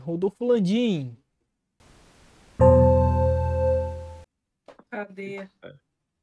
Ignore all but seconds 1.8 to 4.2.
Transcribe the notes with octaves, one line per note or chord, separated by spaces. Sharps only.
E2 B2 F#3 C5 A5